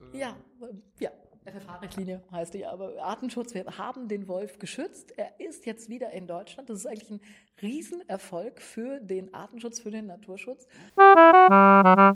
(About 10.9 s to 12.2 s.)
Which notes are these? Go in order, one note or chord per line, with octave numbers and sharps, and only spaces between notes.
G4
E4
F#4
G3
F#3
G3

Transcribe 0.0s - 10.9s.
Äh, Ja, äh, ja. FFH-Richtlinie heißt die, aber Artenschutz, wir haben den Wolf geschützt. Er ist jetzt wieder in Deutschland. Das ist eigentlich ein Riesenerfolg für den Artenschutz, für den Naturschutz.